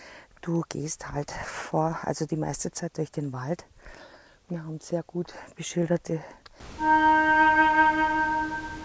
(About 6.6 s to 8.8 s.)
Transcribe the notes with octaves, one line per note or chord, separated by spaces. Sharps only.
D#4 A#5 G6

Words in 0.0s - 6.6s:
du gehst halt vor, also die meiste Zeit durch den Wald. Wir haben sehr gut beschilderte